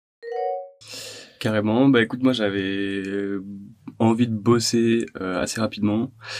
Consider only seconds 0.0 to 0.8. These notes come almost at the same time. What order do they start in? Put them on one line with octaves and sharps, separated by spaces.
A#4 B4 F#5 C#5